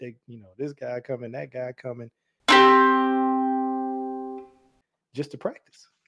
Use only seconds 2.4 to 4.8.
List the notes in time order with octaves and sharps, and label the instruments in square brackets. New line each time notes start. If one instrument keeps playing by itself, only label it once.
[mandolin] C4 D#4 G4